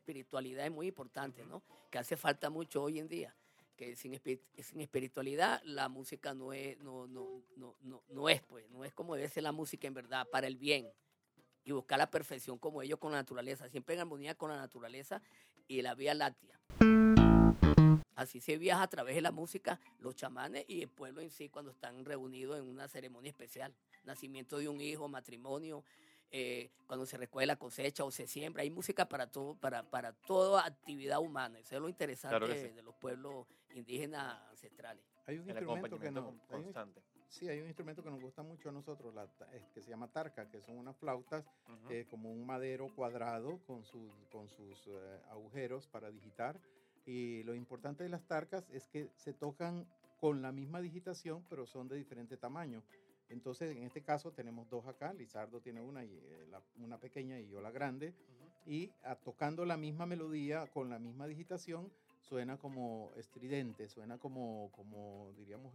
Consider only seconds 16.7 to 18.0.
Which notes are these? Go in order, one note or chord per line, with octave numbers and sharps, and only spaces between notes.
A3
A1
D2
D#3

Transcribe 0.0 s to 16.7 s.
espiritualidad es muy importante, ¿no? Que hace falta mucho hoy en día. que sin, sin espiritualidad la música no es, no, no, no, no, no es, pues, no es como debe ser la música en verdad, para el bien y buscar la perfección como ellos con la naturaleza, siempre en armonía con la naturaleza y la Vía Láctea.